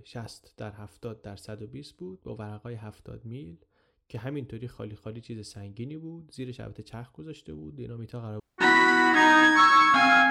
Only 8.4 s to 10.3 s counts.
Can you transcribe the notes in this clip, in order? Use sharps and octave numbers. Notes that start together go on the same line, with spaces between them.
B3 E4 F#4 B5 B6
D#4 G#6
C#6 E6
C4 F5 G#5